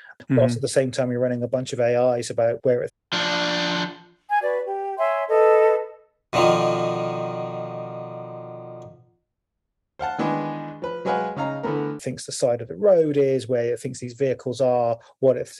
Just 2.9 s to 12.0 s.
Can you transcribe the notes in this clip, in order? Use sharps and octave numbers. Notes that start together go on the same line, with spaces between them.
F3 D4
G#5
F#4 B4 D5
G4
C#5 E5 G#5 C6
A4 B4 D#5
B2 D3 D#3 F3
C5 F5 F#5 A5
D#3 E3 G#3 B3 D4 G#4
F3 B4
F#3 G#3 G#4 B4 F5 F#5
C#3 D#4 F5 A#5
D3 E3 A3 B3 A#4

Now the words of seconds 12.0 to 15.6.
thinks the side of the road is, where it thinks these vehicles are, what its